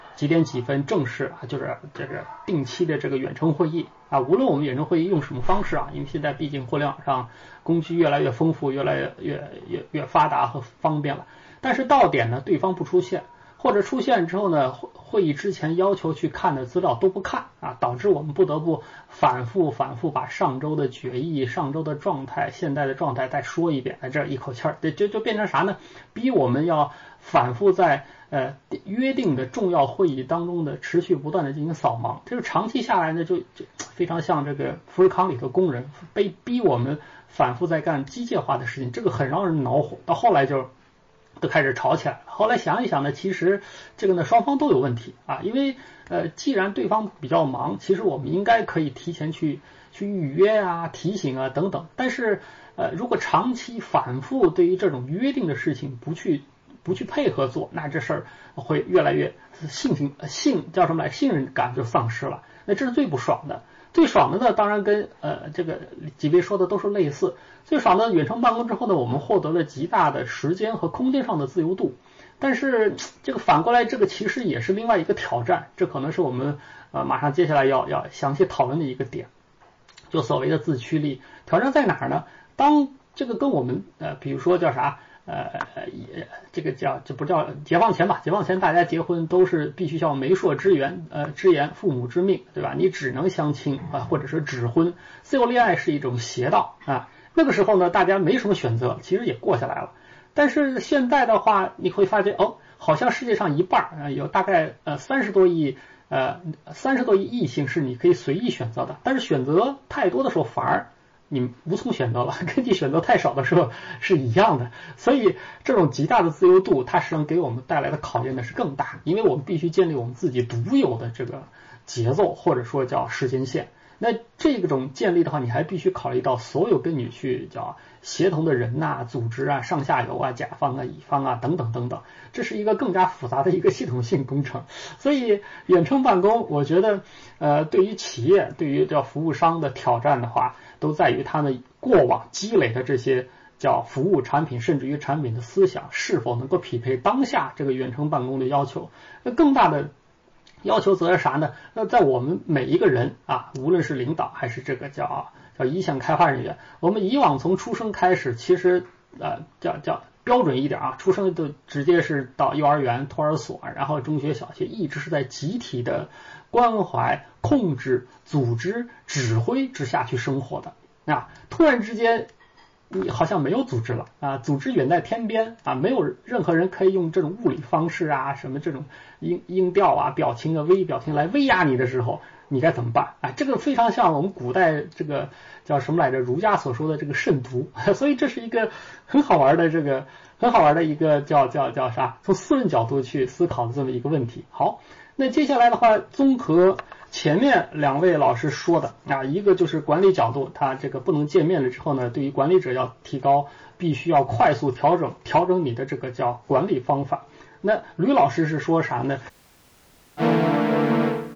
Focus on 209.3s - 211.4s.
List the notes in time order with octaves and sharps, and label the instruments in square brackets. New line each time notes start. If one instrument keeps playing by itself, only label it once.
[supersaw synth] D3 E3 A3 A#3